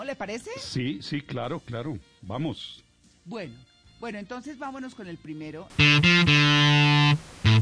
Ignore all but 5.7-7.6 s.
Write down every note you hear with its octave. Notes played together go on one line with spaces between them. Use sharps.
D3
F3
D3
A2